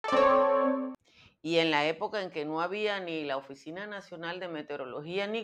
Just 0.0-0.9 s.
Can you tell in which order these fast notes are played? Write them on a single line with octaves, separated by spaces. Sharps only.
A4 D5 C4 C#5